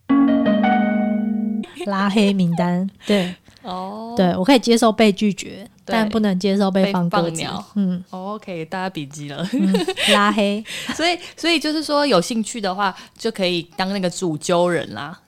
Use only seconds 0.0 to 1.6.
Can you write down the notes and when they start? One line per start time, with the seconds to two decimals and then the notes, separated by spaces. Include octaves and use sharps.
0.09 A#3 C#4
0.28 D#5
0.46 G#3 D#5
0.63 F#5